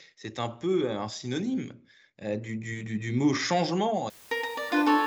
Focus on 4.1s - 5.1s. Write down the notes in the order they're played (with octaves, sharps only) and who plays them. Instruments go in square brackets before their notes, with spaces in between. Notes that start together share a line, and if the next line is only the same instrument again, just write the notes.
[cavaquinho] A#4
A#5
D5
[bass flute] D4 [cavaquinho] F4 B4 C5
[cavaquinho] A4 C#5 D5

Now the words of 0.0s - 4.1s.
c'est un peu un synonyme. Euh, du, mot changement.